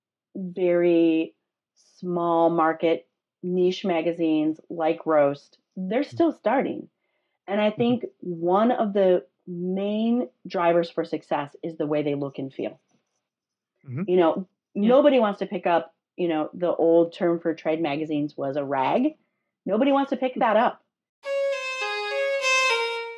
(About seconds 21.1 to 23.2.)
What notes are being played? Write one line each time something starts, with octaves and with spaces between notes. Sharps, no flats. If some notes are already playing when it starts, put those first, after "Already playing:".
C#5
C5
G#4
C#5
C5
A#4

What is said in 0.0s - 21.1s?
very small market niche magazines like Roast. They're mm-hmm. still starting, and I mm-hmm. think one of the main drivers for success is the way they look and feel. Mm-hmm. You know, yeah. nobody wants to pick up, you know, the old term for trade magazines was a rag. Nobody wants to pick that up.